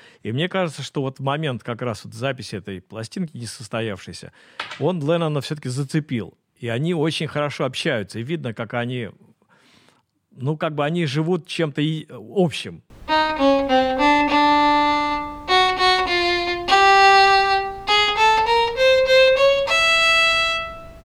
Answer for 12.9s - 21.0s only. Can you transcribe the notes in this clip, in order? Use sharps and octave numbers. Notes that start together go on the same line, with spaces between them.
D#4
C#4
C4
D4
D4
F#4
F#4
F4
G4
G#4
A4
A#4
C5
C5
C#5
E5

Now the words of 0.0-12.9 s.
И мне кажется, что вот в момент как раз вот записи этой пластинки несостоявшейся, он Леннона все-таки зацепил. И они очень хорошо общаются. И видно, как они ну, как бы они живут чем-то общим.